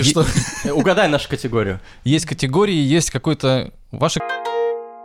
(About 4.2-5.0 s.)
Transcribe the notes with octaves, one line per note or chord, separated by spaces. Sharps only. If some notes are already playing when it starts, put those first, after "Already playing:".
Already playing: A#3 F4 G#4
C5
A#4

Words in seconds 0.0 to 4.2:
е- что? Угадай нашу категорию. Есть категории, есть какой-то... Ваша